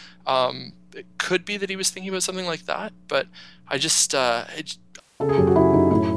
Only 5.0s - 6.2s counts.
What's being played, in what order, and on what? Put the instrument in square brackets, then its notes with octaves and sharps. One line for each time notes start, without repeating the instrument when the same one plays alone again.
[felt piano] C#3 A4
G#4
F#2 G4
F#4
C#3 E4
F#2 D#4
A2 E4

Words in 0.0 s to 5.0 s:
um, it could be that he was thinking about something like that, but I just, uh, it,